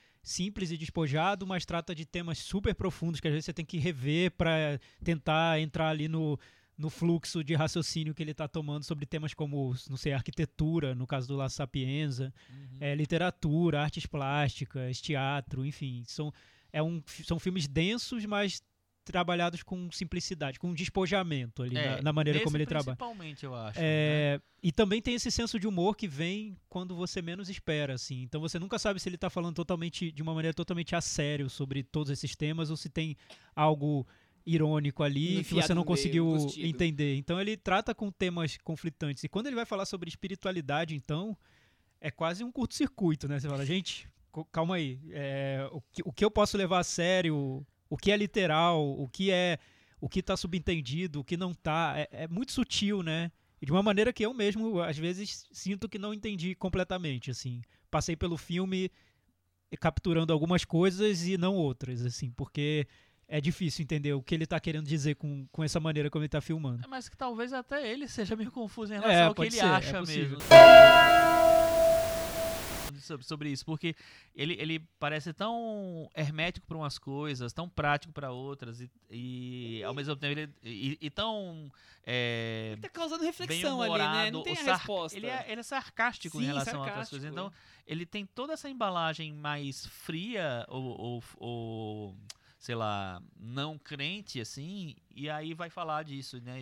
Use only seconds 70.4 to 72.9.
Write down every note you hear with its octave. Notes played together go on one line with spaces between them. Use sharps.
E4 E5 F5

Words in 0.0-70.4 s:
simples e despojado, mas trata de temas super profundos que às vezes você tem que rever para tentar entrar ali no, no fluxo de raciocínio que ele está tomando sobre temas como, não sei, arquitetura, no caso do La Sapienza, é, literatura, artes plásticas, teatro, enfim, são, é um, são filmes densos, mas trabalhados com simplicidade, com despojamento ali na, na maneira como É, ele trabalha. Principalmente, eu acho. né? É, E também tem esse senso de humor que vem quando você menos espera, assim. Então você nunca sabe se ele tá falando totalmente de uma maneira totalmente a sério sobre todos esses temas ou se tem algo irônico ali que você não meio, conseguiu entender. Então ele trata com temas conflitantes. E quando ele vai falar sobre espiritualidade, então, é quase um curto-circuito, né? Você fala, gente, calma aí. é, o, que, o que eu posso levar a sério? O que é literal? O que é o que tá subentendido? O que não tá? É, é muito sutil, né? E de uma maneira que eu mesmo, às vezes, sinto que não entendi completamente, assim. Passei pelo filme capturando algumas coisas e não outras, assim, porque é difícil entender o que ele tá querendo dizer com, com essa maneira como ele tá filmando. É, Mas que talvez até ele seja meio confuso em É, relação ao que ele ser, é acha possível.